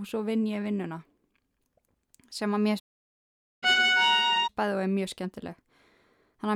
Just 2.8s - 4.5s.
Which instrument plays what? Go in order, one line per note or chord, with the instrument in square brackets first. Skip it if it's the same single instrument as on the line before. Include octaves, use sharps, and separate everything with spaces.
[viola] F#5
A#5